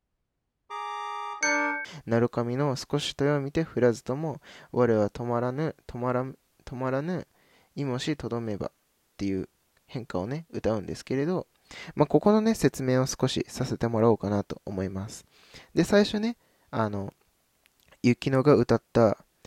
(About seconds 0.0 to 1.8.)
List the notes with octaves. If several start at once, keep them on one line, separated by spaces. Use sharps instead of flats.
G#4 A#5 D6
D4 A#4 G6 C#7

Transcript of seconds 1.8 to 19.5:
なるかみの少しとよ見て降らずとも、我は止まらぬ、止まら、止まらぬ、いもしとどめばっていう変化をね、歌うんですけれど、まあ、ここのね、説明を少しさせてもらおうかなと思います。で、最初ね、あの、雪乃が歌った、